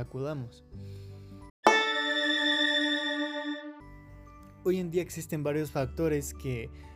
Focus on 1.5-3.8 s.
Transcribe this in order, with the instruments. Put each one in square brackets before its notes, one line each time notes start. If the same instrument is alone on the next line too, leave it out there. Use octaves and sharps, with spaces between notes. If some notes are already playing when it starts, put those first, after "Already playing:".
[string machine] D4 [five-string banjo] A4 [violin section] A6 A#6